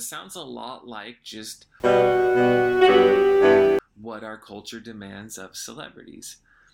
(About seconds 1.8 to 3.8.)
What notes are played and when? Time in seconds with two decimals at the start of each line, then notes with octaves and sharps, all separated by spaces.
1.84 B2 G3 B3 F#4
2.36 B2 G3 B3
2.82 F#4
2.88 G2 F#3 B3 G4
3.40 G2 E3 B3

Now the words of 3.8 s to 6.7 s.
what our culture demands of celebrities.